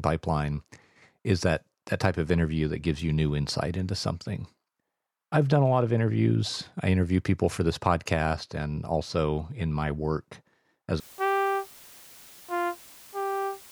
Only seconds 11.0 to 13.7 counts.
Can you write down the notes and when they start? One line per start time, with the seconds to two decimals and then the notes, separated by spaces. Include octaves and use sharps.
11.20 G4
12.50 F4
13.15 G4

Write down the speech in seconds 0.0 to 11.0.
pipeline is that that type of interview that gives you new insight into something. I've done a lot of interviews. I interview people for this podcast and also in my work as